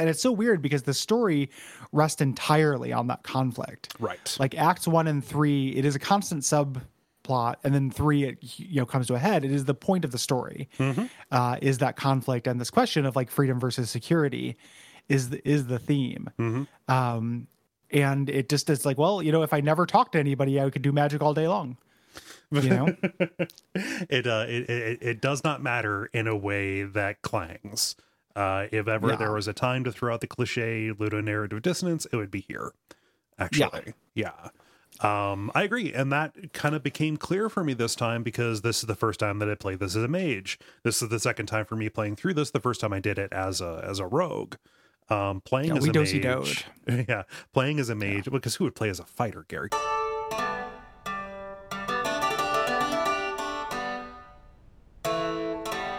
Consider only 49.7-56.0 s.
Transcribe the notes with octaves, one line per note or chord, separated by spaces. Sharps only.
A4 D5
A3
G3 B3
G3
G3
G3 B3
A3 D4
D4 G4
A4
D4 G4
A3
B3
D4
E4
D4 G4
A3 D4
G3 B3
E3 A3
A3
G3 B3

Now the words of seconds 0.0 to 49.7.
And it's so weird because the story rests entirely on that conflict. Right. like acts one and three it is a constant subplot and then three it you know comes to a head. It is the point of the story uh, is that conflict and this question of like freedom versus security is the, is the theme. Um and it just is like well you know if i never talked to anybody i could do magic all day long you know it, uh, it it it does not matter in a way that clangs. Uh, if ever Yeah. there was a time to throw out the cliche ludonarrative dissonance, it would be here. Actually, yeah. Um, I agree, and that kind of became clear for me this time because this is the first time that I played this as a mage. This is the second time for me playing through this. The first time I did it as a as a rogue. Um, playing Yeah, as a mage, yeah, playing as a mage because who would play as a fighter, Gary?